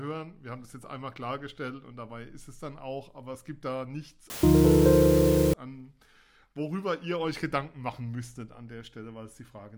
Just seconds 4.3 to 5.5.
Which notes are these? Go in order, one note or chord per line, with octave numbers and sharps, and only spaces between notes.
D2 D3 F3 D#4 F4
A#4
A4 B4
A#4 C5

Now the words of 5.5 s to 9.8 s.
an worüber ihr euch Gedanken machen müsstet an der Stelle, weil es die Frage